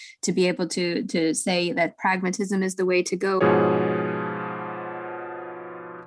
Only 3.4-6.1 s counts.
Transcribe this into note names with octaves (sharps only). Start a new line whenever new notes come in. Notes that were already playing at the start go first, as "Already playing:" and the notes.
G#2 B2 F3 G#4 C#5